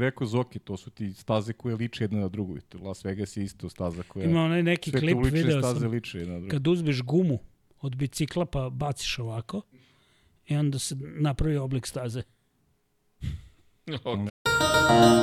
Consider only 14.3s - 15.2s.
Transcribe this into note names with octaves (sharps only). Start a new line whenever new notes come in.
A#4
D#4
A#4
A#2
D#4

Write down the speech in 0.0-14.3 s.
rekao Zoki, to su ti staze koje liče jedna na drugu. Las Vegas je isto staza koja... Ima onaj neki klip, video staze sam, liče jedna na drugu. kad uzmeš gumu od bicikla pa baciš ovako i onda se napravi oblik staze. Ok.